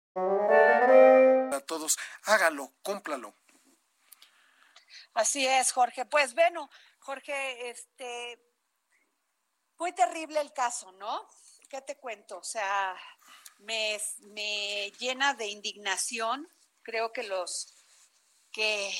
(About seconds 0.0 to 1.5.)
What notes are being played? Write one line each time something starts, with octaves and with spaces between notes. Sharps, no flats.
F#3
G3
G#3
A3 A#4 D5 F#5 A5
A#3
B3
C4 A#4 D#5 G5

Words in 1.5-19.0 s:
a todos, hágalo, cúmplalo. Así es, Jorge. Pues bueno, Jorge, este, muy terrible el caso, ¿no? ¿Qué te cuento? O sea, me, me llena de indignación. Creo que los que